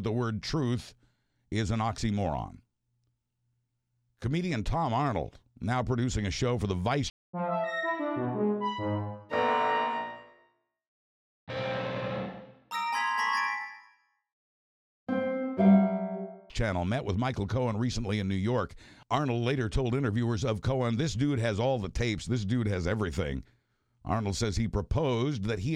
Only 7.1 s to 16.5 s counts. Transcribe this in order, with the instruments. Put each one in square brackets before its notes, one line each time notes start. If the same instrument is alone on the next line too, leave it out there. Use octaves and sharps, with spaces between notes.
[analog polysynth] F3
E5
A#6
E4
D4
B2
G#3
B5
G#2
[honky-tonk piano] A#1 B3 [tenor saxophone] D3 [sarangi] A#5
[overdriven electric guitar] B1 C4
[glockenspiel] A#5 D#6 E6 A#6 D7
G#5 B5 C6 G#6 B6 F7
G#5 A5 B5 C#6 A#6 B6
G#6 A6 B6 D7
[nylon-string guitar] C4
F#3 G3 E5 F5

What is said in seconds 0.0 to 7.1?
the word truth is an oxymoron. Comedian Tom Arnold now producing a show for the Vice